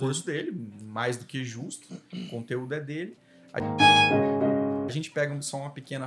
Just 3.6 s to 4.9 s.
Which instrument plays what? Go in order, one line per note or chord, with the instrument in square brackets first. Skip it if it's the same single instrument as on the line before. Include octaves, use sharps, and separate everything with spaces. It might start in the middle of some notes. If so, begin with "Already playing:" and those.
Already playing: [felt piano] G#2 D#3 A#3
[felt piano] G#2 D#3 A#3 [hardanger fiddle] G#5
[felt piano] C#3 G#3 C#4 F#4 D#5
C#3 G#3 C#4 F#4 D#5